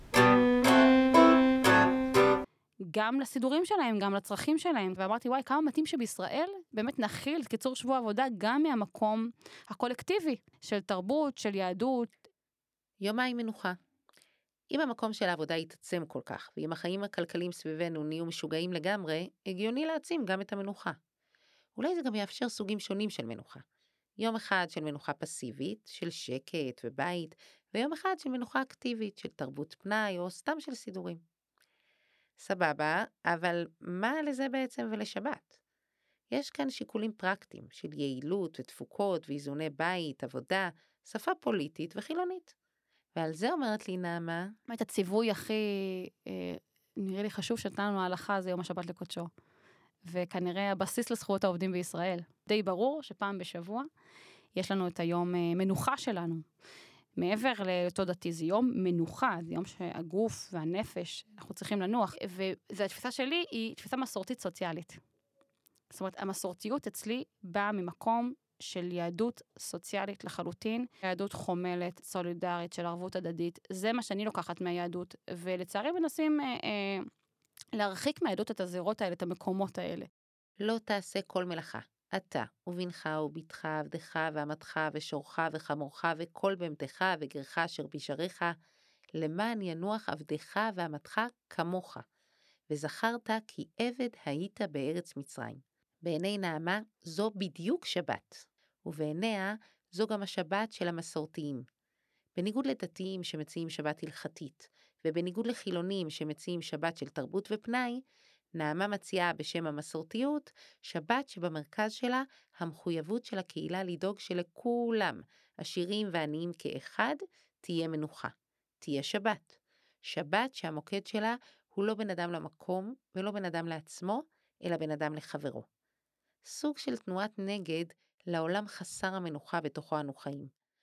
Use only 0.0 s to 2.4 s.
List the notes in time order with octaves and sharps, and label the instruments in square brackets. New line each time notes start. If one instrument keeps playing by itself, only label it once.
[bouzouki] B2 G3 D4 [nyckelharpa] B3
[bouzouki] E3 A3 D4 F#4 [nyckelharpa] C4
[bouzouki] E3 A3 E4 [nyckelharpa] C4
[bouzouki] A2 F#3 A3 D4 [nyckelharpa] C4
[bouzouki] C3 G3 B3 D4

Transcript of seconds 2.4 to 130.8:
גם לסידורים שלהם, גם לצרכים שלהם. ואמרתי, וואי, כמה מתאים שבישראל באמת נכיל את קיצור שבוע עבודה גם מהמקום הקולקטיבי של תרבות, של יהדות. יומיים מנוחה. אם המקום של העבודה יתעצם כל כך, ואם החיים הכלכליים סביבנו נהיו משוגעים לגמרי, הגיוני להעצים גם את המנוחה. אולי זה גם יאפשר סוגים שונים של מנוחה. יום אחד של מנוחה פסיבית, של שקט ובית, ויום אחד של מנוחה אקטיבית, של תרבות פנאי או סתם של סידורים. סבבה, אבל מה לזה בעצם ולשבת? יש כאן שיקולים פרקטיים של יעילות ותפוקות ואיזוני בית, עבודה, שפה פוליטית וחילונית. ועל זה אומרת לי נעמה... את הציווי הכי, אה, נראה לי חשוב שנתנה לנו ההלכה זה יום השבת לקודשו. וכנראה הבסיס לזכויות העובדים בישראל. די ברור שפעם בשבוע יש לנו את היום אה, מנוחה שלנו. מעבר לאותו דתי, זה יום מנוחה, זה יום שהגוף והנפש, אנחנו צריכים לנוח. והתפיסה שלי היא תפיסה מסורתית סוציאלית. זאת אומרת, המסורתיות אצלי באה ממקום של יהדות סוציאלית לחלוטין, יהדות חומלת, סולידרית, של ערבות הדדית. זה מה שאני לוקחת מהיהדות, ולצערי מנסים אה, אה, להרחיק מהיהדות את הזירות האלה, את המקומות האלה. לא תעשה כל מלאכה. אתה, ובנך, ובתך, עבדך, ואמתך, ושורך, וחמורך, וכל בהמתך, וגרך אשר בשעריך, למען ינוח עבדך ואמתך כמוך. וזכרת כי עבד היית בארץ מצרים. בעיני נעמה זו בדיוק שבת, ובעיניה זו גם השבת של המסורתיים. בניגוד לדתיים שמציעים שבת הלכתית, ובניגוד לחילונים שמציעים שבת של תרבות ופנאי, נעמה מציעה בשם המסורתיות שבת שבמרכז שלה המחויבות של הקהילה לדאוג שלכולם, עשירים ועניים כאחד, תהיה מנוחה. תהיה שבת. שבת שהמוקד שלה הוא לא בן אדם למקום ולא בן אדם לעצמו, אלא בן אדם לחברו. סוג של תנועת נגד לעולם חסר המנוחה בתוכו אנו חיים.